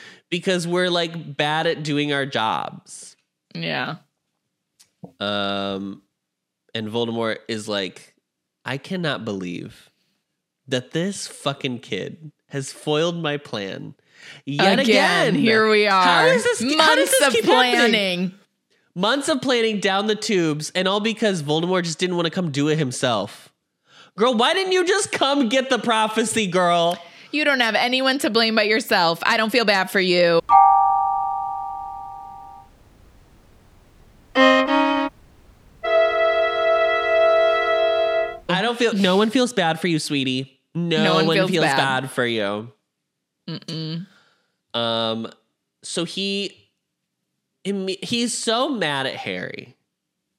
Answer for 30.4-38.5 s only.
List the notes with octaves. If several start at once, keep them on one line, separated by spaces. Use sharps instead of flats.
G5 G#5 A#5 D6
C4 D#5
C#4 D#4
F4 G#4 A#4 E5